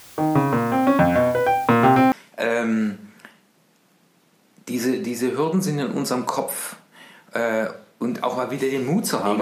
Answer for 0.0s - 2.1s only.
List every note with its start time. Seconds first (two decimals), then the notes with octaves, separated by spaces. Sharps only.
0.18 D#3
0.35 C#3
0.53 A#2
0.72 C4
0.87 C#4
0.99 F2
1.15 B2
1.35 B4
1.46 G5
1.69 A#2
1.83 C3
1.96 C4